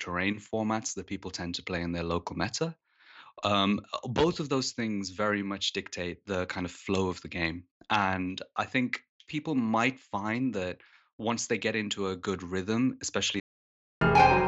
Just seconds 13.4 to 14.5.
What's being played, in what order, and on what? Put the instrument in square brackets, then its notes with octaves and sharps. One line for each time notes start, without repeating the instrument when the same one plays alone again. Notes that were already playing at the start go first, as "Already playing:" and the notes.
[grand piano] F1 G#4 F6
[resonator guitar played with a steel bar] C5 G5 G#5
[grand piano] F#3 A#5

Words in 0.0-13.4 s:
terrain formats that people tend to play in their local meta. Um, both of those things very much dictate the kind of flow of the game. And I think people might find that once they get into a good rhythm, especially